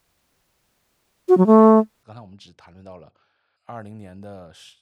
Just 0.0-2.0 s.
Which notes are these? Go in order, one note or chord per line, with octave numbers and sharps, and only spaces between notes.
F#4
F#3
A3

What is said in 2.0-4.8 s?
刚才我们只谈论到了二零年的